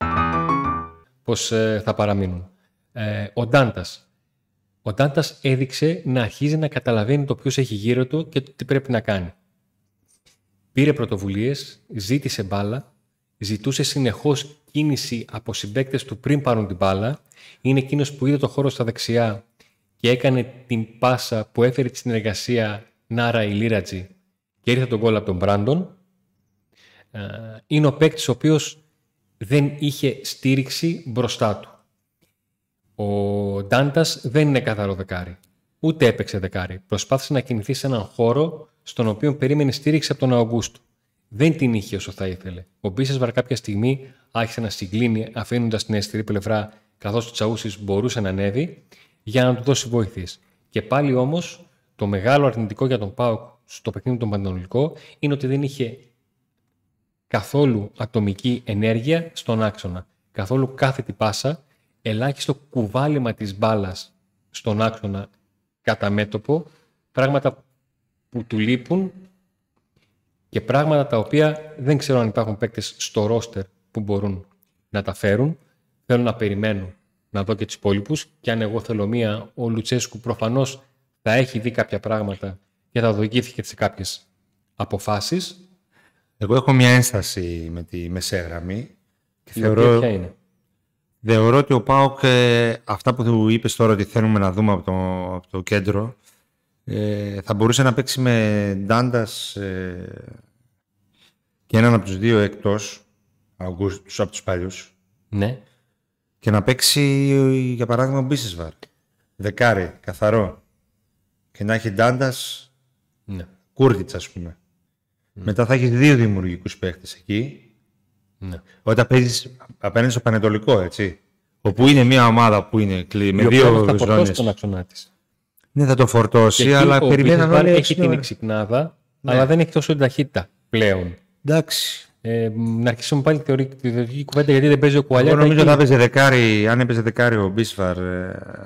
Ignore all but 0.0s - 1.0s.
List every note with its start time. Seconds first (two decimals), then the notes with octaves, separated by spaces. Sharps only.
0.01 E2 E6
0.11 D6
0.16 E2 D#6
0.33 E3 D6
0.49 C#3 C#6
0.64 E2 D6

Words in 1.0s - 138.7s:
πως ε, θα παραμείνουν. Ε, ο Ντάντας ο Τάντα έδειξε να αρχίζει να καταλαβαίνει το ποιος έχει γύρω του και το τι πρέπει να κάνει. Πήρε πρωτοβουλίες, ζήτησε μπάλα, ζητούσε συνεχώς κίνηση από συμπαίκτες του πριν πάρουν την μπάλα. Είναι εκείνος που είδε το χώρο στα δεξιά και έκανε την πάσα που έφερε τη συνεργασία Νάρα Ηλίρατζη και ήρθε τον κόλλο από τον Μπράντον. Ε, είναι ο παίκτης ο οποίος δεν είχε στήριξη μπροστά του. Ο Ντάντας δεν είναι καθαρό δεκάρι. Ούτε έπαιξε δεκάρι. Προσπάθησε να κινηθεί σε έναν χώρο στον οποίο περίμενε στήριξη από τον Αυγούστου. Δεν την είχε όσο θα ήθελε. Ο Μπίσεσβαρ κάποια στιγμή άρχισε να συγκλίνει, αφήνοντας την αισθηρή πλευρά, καθώς ο Τσαούσης μπορούσε να ανέβει, για να του δώσει βοήθειε. Και πάλι όμως, το μεγάλο αρνητικό για τον Πάουκ στο παιχνίδι τον Παντονολικό είναι ότι δεν είχε καθόλου ατομική ενέργεια στον άξονα. Καθόλου κάθετη πάσα ελάχιστο κουβάλιμα της μπάλας στον άξονα κατά μέτωπο, πράγματα που του λείπουν και πράγματα τα οποία δεν ξέρω αν υπάρχουν παίκτες στο ρόστερ που μπορούν να τα φέρουν. Θέλω να περιμένω να δω και τους υπόλοιπους και αν εγώ θέλω μία, ο Λουτσέσκου προφανώς θα έχει δει κάποια πράγματα και θα οδηγήθηκε σε κάποιες αποφάσεις. Εγώ έχω μια ένσταση με τη μεσαία γραμμή. Και θεωρώ, ποια είναι; Θεωρώ ότι ο Πάοκ, ε, αυτά που του είπες τώρα ότι θέλουμε να δούμε από το, από το κέντρο, ε, θα μπορούσε να παίξει με Ντάντας ε, και έναν από τους δύο εκτός, Αυγούστους από τους παλιούς. Ναι. Και να παίξει, για παράδειγμα, Μπίσεσβαρ. Δεκάρι, καθαρό. Και να έχει Ντάντας, ναι. Κούρτιτς, ας πούμε. Μετά θα έχεις δύο δημιουργικούς παίχτες εκεί ναι. Όταν παίζεις απέναντι στο Πανετολικό, έτσι. Όπου είναι μια ομάδα που είναι κλει... με δύο ζώνε. Θα φορτώσει τον άξονα τη. Ναι, θα το φορτώσει, αλλά περιμένει όλοι Έχει την εξυπνάδα, ναι. αλλά δεν έχει τόσο την ταχύτητα πλέον. Εντάξει. Ε, να αρχίσουμε πάλι τη θεωρητική κουβέντα γιατί δεν παίζει ο Κουαλιά. Εγώ νομίζω ότι θα παίζει δεκάρι, αν έπαιζε δεκάρι ο Μπίσφαρ ε,